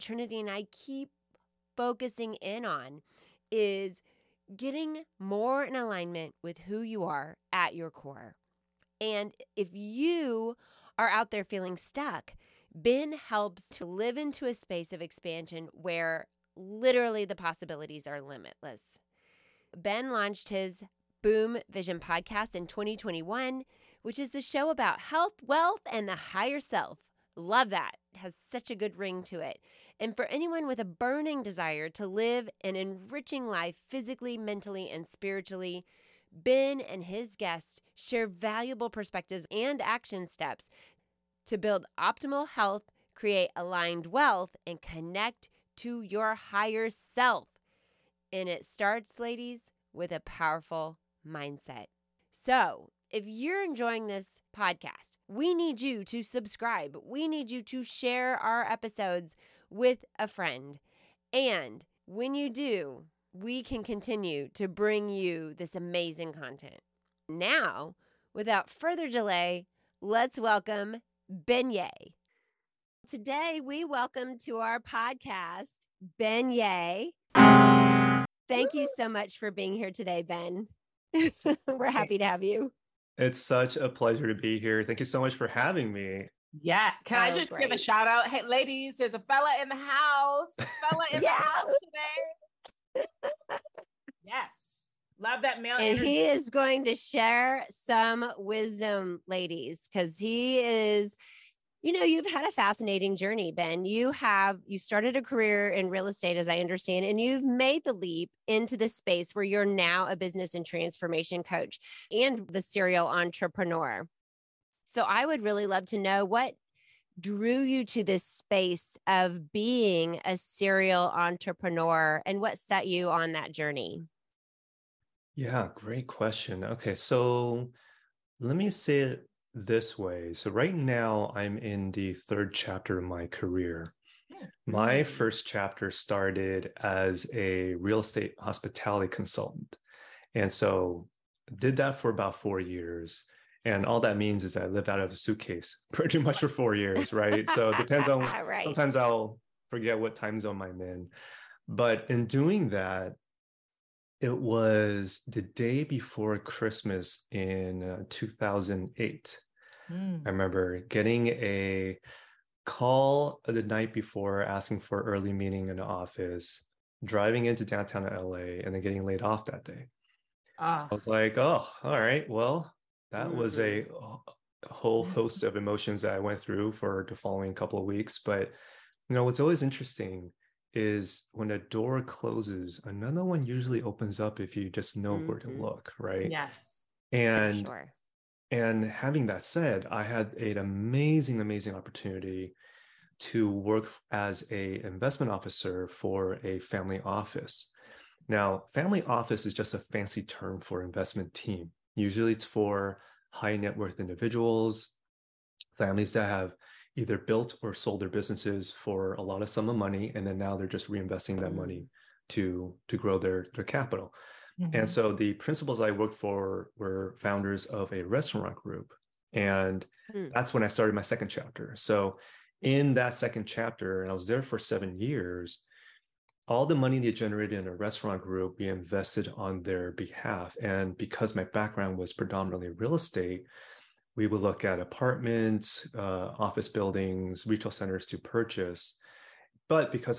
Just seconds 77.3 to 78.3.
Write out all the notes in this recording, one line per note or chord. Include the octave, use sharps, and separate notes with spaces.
F#2 C3 G#3